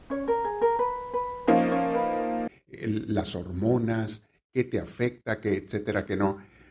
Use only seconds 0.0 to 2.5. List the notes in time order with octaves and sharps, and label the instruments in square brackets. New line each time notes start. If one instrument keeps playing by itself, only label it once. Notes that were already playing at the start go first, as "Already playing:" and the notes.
[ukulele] C#4 C#5
A#4
G#4
A#4
B4
B4
[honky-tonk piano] F3 A#3 D#4 [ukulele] C#4 C#5
[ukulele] C#4 C#5
B4